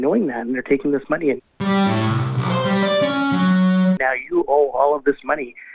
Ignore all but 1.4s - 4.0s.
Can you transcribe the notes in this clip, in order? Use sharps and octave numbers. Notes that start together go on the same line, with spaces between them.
G3
A2
C2
B1
C5
G3
D5
C#4
F#3